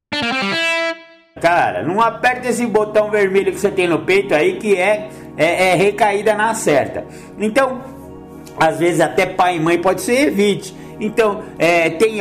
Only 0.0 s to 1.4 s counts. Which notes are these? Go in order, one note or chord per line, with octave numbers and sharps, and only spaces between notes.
D4
A#3
C4
G3
E4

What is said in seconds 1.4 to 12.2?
cara. Não aperta esse botão vermelho que você tem no peito aí, que é, é, é recaída na certa. Então, às vezes até pai e mãe pode ser evite. Então, é, tem